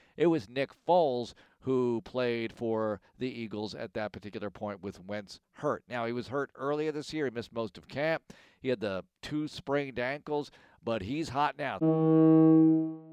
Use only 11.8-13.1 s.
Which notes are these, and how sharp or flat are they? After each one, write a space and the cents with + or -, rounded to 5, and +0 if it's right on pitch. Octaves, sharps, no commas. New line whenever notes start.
D#3 +45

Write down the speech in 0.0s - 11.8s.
it was Nick Foles who played for the Eagles at that particular point with Wentz hurt. Now, he was hurt earlier this year. He missed most of camp. He had the two sprained ankles, but he's hot now.